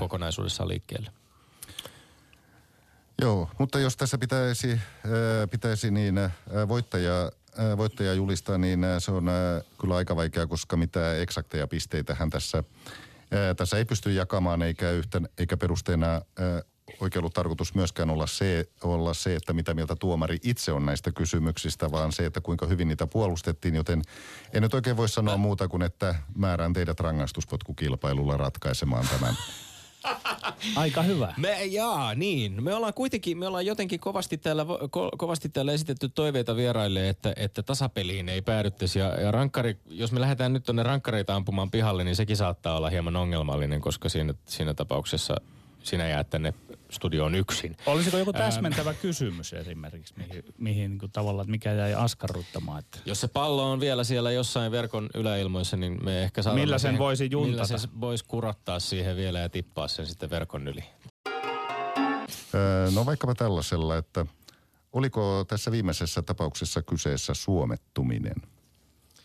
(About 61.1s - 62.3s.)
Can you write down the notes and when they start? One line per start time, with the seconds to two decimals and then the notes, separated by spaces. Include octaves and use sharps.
61.26 G#4 A#4 G5
61.43 G#4 A#5
61.69 F#4 C5 F5
61.96 A3 C#4 A4 G5